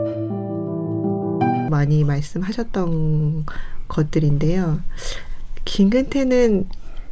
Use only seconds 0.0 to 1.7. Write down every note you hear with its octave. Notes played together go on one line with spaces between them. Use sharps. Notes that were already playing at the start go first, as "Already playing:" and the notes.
Already playing: A2 D5
A2
G3
E3
E3
A2
G3
E3
B2 G5